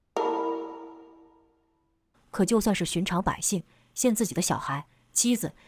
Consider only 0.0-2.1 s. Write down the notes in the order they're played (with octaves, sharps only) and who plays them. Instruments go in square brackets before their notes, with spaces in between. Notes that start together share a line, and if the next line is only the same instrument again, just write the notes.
[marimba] E4 A5 B5 [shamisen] A#4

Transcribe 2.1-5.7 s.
可就算是寻常百姓，见自己的小孩、妻子。